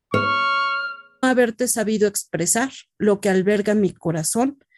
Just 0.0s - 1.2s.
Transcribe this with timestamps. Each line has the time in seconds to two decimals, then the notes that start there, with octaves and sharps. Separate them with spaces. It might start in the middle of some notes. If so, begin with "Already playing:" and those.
0.14 C#5 C#6 F6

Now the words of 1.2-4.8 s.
haberte sabido expresar lo que alberga mi corazón,